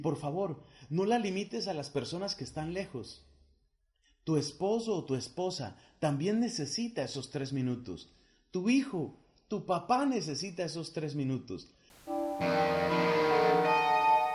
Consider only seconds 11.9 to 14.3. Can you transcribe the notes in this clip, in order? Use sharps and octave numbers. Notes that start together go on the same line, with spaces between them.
D4 E4 G5
F2 D#3 D5
F3 D4 D#4 B5
A4 F#5
D#5 A5